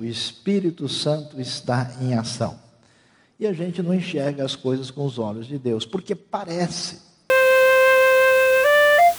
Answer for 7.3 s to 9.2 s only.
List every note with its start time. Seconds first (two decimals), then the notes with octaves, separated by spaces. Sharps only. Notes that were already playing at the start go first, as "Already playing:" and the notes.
Already playing: C5
8.63 D5
8.98 F5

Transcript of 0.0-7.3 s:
O Espírito Santo está em ação e a gente não enxerga as coisas com os olhos de Deus, porque parece.